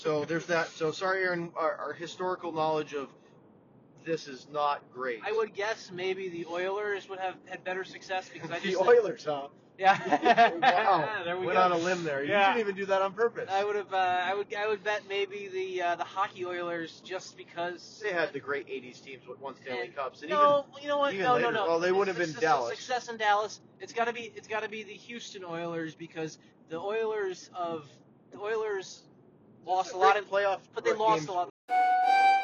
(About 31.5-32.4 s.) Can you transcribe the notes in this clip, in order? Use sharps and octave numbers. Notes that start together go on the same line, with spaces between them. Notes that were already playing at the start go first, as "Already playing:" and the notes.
F#5
G5